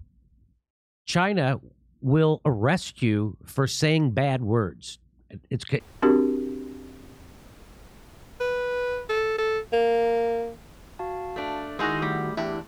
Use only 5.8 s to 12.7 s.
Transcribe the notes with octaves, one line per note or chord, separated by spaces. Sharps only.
C4 D4 F#4 G4 A#4
B4
A4
A4
A#3
F#4 F5 A5
A3 D4
D#3 G#3 D#4 E4 F#4 G#4 E6 A#6
G3 A3 G#4
E2 D4 E4 G4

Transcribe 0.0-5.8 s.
China will arrest you for saying bad words. It's